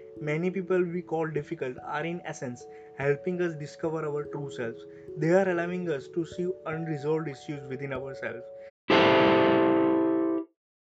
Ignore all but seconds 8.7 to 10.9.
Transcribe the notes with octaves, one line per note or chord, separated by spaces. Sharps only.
E4 G4 A4 C5 E5